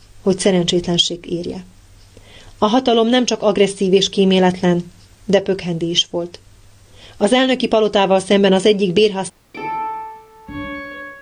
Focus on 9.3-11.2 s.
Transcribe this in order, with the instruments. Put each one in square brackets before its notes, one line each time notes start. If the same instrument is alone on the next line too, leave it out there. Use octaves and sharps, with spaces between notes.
[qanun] A4 D6
[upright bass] D4 [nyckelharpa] C#5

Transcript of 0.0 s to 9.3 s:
hogy szerencsétlenség érje. A hatalom nem csak agresszív és kíméletlen, de pökhendi is volt. Az elnöki palotával szemben az egyik bérház